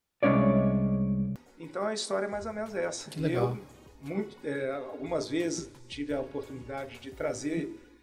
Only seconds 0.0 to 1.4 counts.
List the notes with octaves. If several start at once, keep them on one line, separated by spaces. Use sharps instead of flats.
C2 G#3 C#4 C#5 D5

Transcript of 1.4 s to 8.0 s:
Então a história é mais ou menos essa. Que legal. Eu, muito, é, algumas vezes, tive a oportunidade de trazer